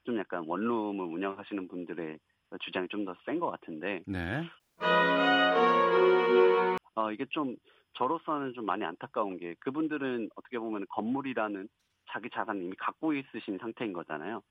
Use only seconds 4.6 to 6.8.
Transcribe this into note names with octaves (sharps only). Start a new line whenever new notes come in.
F3 G#3 C#4 B4 D#5
D#5 F#5
F3 B3 A#4 C#5
F#4 A#4
F#3 B3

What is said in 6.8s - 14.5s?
어 이게 좀 저로서는 좀 많이 안타까운 게 그분들은 어떻게 보면 건물이라는 자기 자산을 이미 갖고 있으신 상태인 거잖아요.